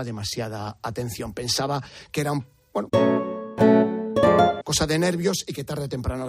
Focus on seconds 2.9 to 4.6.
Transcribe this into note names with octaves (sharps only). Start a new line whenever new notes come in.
B2 F#3 A3 C#4 C#5
B2 F#3 A3 C#4
C#5
F2 F3 G#3 D5
F5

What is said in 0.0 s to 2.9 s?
demasiada atención. Pensaba que era bueno,